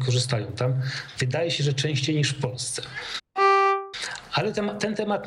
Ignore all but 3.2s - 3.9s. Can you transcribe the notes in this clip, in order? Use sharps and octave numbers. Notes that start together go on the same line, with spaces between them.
G4